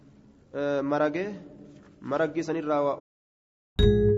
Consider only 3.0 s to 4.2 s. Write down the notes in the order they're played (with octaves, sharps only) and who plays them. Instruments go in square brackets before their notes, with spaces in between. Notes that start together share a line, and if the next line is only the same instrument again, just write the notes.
[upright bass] A#1 G#2 [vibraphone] G#4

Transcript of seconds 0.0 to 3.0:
مرقه مرقي سنرى